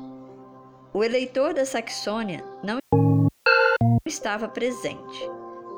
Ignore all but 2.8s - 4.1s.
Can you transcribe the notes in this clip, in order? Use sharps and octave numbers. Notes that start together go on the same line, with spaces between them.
A2 D#3 C#4
A#4 C5 A5 F6 F#6
A#2 A#3